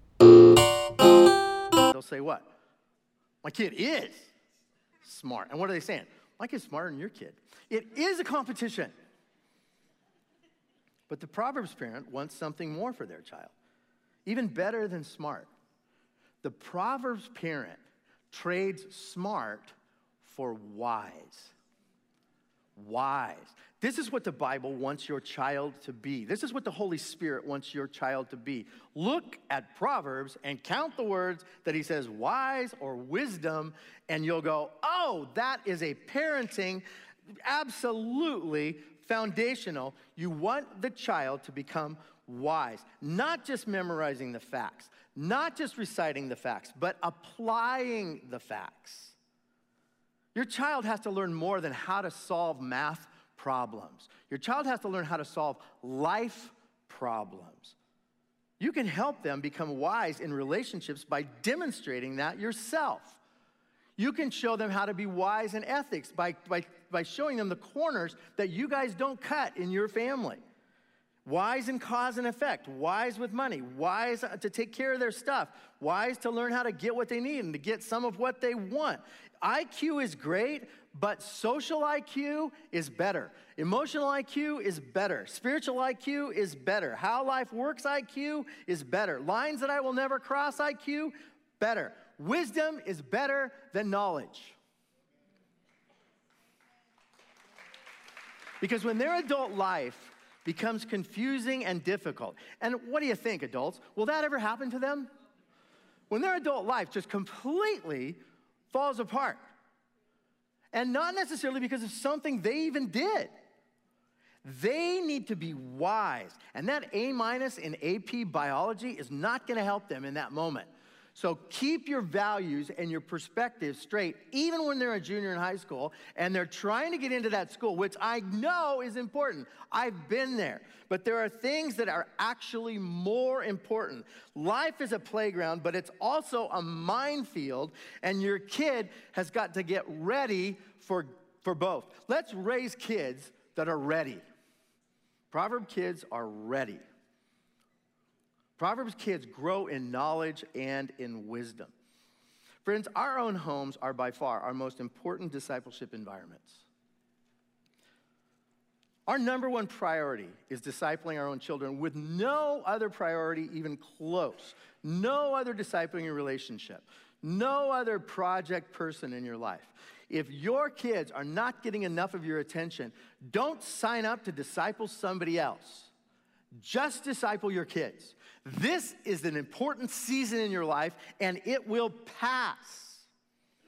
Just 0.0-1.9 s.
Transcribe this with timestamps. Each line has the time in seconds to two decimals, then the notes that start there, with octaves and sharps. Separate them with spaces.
0.21 A#1 F2
0.57 D5 F#5 A#5 C6 C#6
0.99 F3 G#3 C4
1.26 G4
1.73 C4 E4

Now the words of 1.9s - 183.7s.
They'll say, what? My kid is smart. And what are they saying? My kid's smarter than your kid. It is a competition. But the Proverbs parent wants something more for their child, even better than smart. The Proverbs parent trades smart for wise wise. This is what the Bible wants your child to be. This is what the Holy Spirit wants your child to be. Look at Proverbs and count the words that he says wise or wisdom, and you'll go, oh, that is a parenting absolutely foundational. You want the child to become wise, not just memorizing the facts, not just reciting the facts, but applying the facts. Your child has to learn more than how to solve math problems. Your child has to learn how to solve life problems. You can help them become wise in relationships by demonstrating that yourself. You can show them how to be wise in ethics by, by, by showing them the corners that you guys don't cut in your family. Wise in cause and effect, wise with money, wise to take care of their stuff, wise to learn how to get what they need and to get some of what they want. IQ is great, but social IQ is better. Emotional IQ is better. Spiritual IQ is better. How life works IQ is better. Lines that I will never cross IQ, better. Wisdom is better than knowledge. Because when their adult life becomes confusing and difficult, and what do you think, adults? Will that ever happen to them? When their adult life just completely falls apart, and not necessarily because of something they even did. They need to be wise. And that A minus in AP biology is not going to help them in that moment. So keep your values and your perspective straight, even when they're a junior in high school and they're trying to get into that school, which I know is important. I've been there. But there are things that are actually more important. Life is a playground, but it's also a minefield, and your kid has got to get ready for, for both. Let's raise kids that are ready. Proverb kids are ready. Proverbs kids grow in knowledge and in wisdom. Friends, our own homes are by far our most important discipleship environments. Our number one priority is discipling our own children with no other priority even close, no other discipling relationship, no other project person in your life. If your kids are not getting enough of your attention, don't sign up to disciple somebody else. Just disciple your kids. This is an important season in your life, and it will pass.